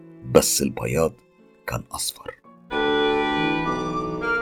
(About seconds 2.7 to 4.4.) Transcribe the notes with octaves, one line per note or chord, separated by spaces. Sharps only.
D2 D4 G4 A4 B4
E3
B1 D6
A#3 F6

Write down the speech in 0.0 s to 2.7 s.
بس البياض كان أصفر.